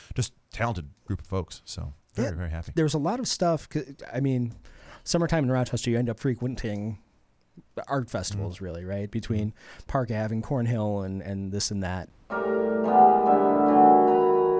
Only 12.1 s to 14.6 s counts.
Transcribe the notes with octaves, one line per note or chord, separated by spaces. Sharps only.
A2 G3 A#4 D6
E3 G3 G#3 B3
A2 D3 G3 E5
D#3 E3 F#3
B4 A#5 B5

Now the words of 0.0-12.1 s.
just talented group of folks. So very, Yeah, very happy. There was a lot of stuff. I mean, summertime in Rochester, you end up frequenting art festivals, Mm-hmm. really, right? Between Park Ave and Cornhill and, and this and that.